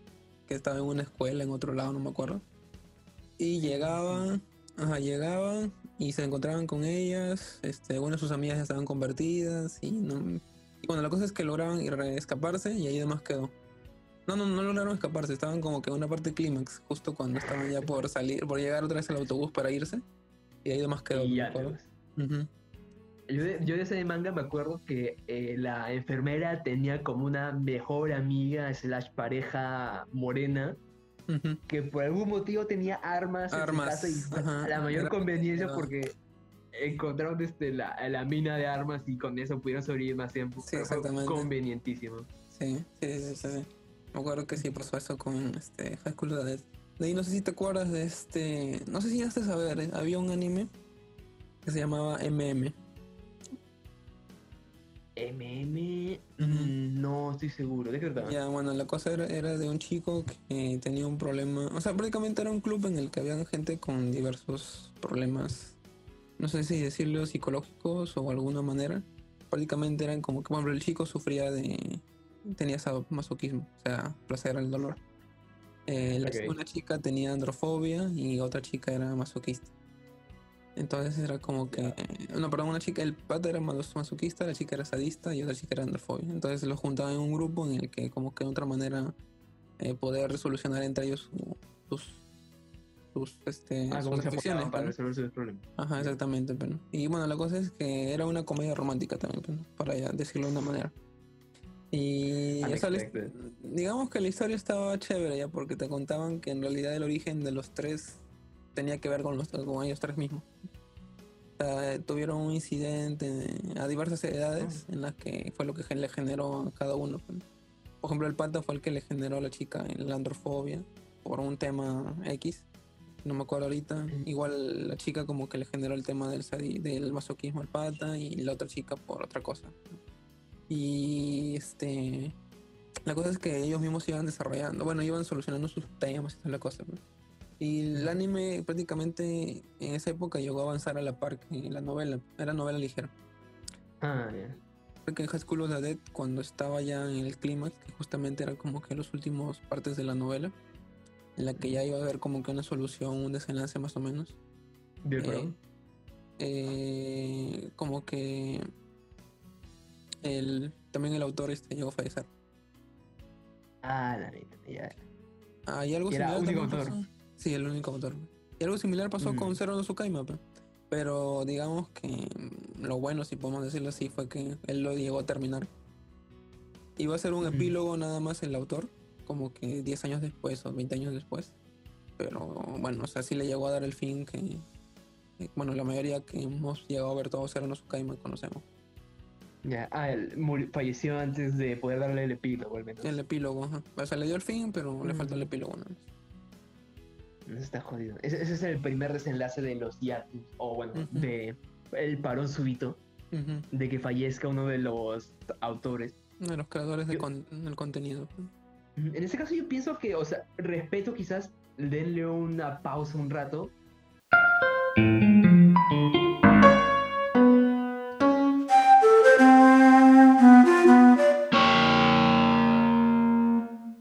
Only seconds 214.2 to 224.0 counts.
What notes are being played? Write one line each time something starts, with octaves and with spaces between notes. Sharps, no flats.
F5
C5
A2
G#3
F3
B5
D3
F4
G#1
C#5
B3
C#4
G5
A4
C5
C4
B3
F4
B3
D5
A#3 C#5